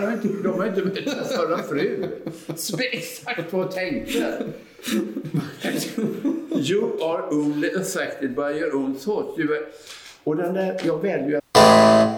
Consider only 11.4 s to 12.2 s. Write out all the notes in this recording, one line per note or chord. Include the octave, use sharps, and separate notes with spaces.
A1 A2 E3 G#3